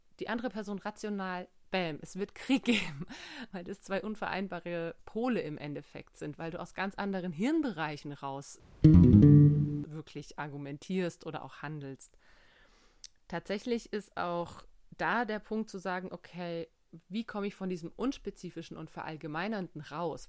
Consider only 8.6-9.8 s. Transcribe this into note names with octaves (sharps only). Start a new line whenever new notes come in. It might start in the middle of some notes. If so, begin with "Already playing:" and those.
D#3
F2
B2
G#2
D3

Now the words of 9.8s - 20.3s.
wirklich argumentierst oder auch handelst. Tatsächlich ist auch da der Punkt zu sagen, okay, wie komme ich von diesem unspezifischen und verallgemeinernden raus?